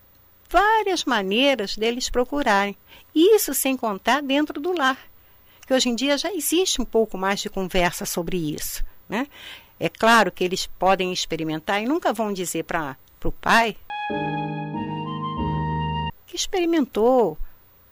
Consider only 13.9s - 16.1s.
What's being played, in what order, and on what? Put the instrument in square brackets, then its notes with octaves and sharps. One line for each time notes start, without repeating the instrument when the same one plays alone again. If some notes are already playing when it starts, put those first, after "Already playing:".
Already playing: [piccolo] G#5
[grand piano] D#3 G#3 D4 G#4
[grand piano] G#2 D#3 A#3 [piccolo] A#5
[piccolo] A#5
C6
C6
[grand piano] D#2 D#3 G#3 [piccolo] A#5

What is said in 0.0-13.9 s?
várias maneiras deles procurarem. Isso sem contar dentro do lar, que hoje em dia já existe um pouco mais de conversa sobre isso. Né? É claro que eles podem experimentar e nunca vão dizer para o pai